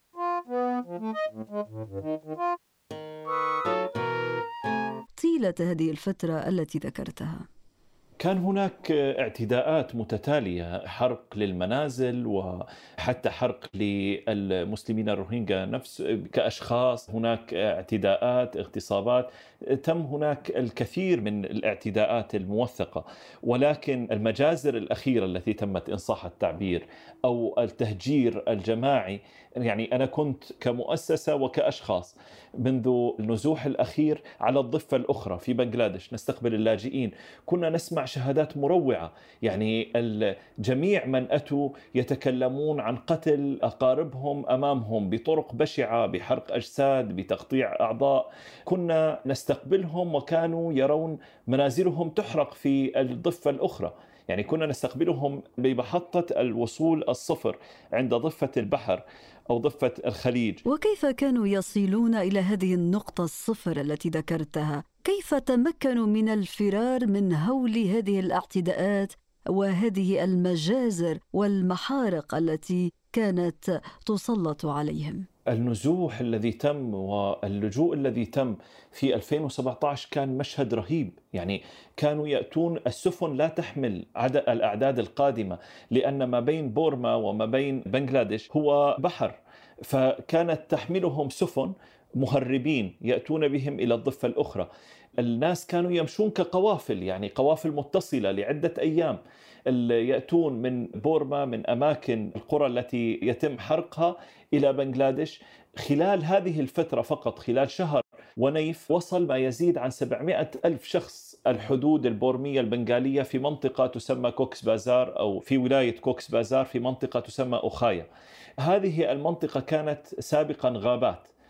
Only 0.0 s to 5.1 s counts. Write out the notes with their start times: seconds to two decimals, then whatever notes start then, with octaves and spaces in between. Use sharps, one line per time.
0.16 F4
0.47 B3
0.85 F3
0.98 A3
1.13 D#5
1.30 A2
1.49 G#3
1.68 A2
1.86 G2
2.00 D#3
2.23 D#3
2.36 F4
2.91 D#3
3.27 B4 C#6 D#6 E6
3.65 F#3 D#4 F4 A4
3.95 B2 E3 A#4 A#5
4.64 C3 A3 G#5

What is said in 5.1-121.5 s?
طيلة هذه الفترة التي ذكرتها؟ كان هناك اعتداءات متتالية حرق للمنازل وحتى حرق للمسلمين الروهينجا نفس كأشخاص. هناك اعتداءات اغتصابات. تم هناك الكثير من الاعتداءات الموثقة. ولكن المجازر الأخيرة التي تمت ان صح التعبير أو التهجير الجماعي يعني أنا كنت كمؤسسة وكأشخاص منذ النزوح الأخير على الضفة الأخرى في بنغلاديش نستقبل اللاجئين. كنا نسمع شهادات مروعة. يعني جميع من أتوا يتكلمون عن قتل أقاربهم أمامهم بطرق بشعة بحرق أجساد بتقطيع أعضاء. كنا نستقبلهم وكانوا يرون منازلهم تحرق في الضفة الأخرى. يعني كنا نستقبلهم بمحطة الوصول الصفر عند ضفة البحر أو ضفة الخليج وكيف كانوا يصلون إلى هذه النقطة الصفر التي ذكرتها؟ كيف تمكنوا من الفرار من هول هذه الاعتداءات وهذه المجازر والمحارق التي كانت تسلط عليهم النزوح الذي تم واللجوء الذي تم في 2017 كان مشهد رهيب يعني كانوا يأتون السفن لا تحمل عدد الأعداد القادمة لأن ما بين بورما وما بين بنغلاديش هو بحر فكانت تحملهم سفن مهربين يأتون بهم إلى الضفة الأخرى. الناس كانوا يمشون كقوافل يعني قوافل متصلة لعدة أيام. يأتون من بورما من أماكن القرى التي يتم حرقها إلى بنغلاديش خلال هذه الفترة فقط خلال شهر ونيف وصل ما يزيد عن 700 ألف شخص الحدود البورمية البنغالية في منطقة تسمى كوكس بازار أو في ولاية كوكس بازار في منطقة تسمى أخايا هذه المنطقة كانت سابقا غابات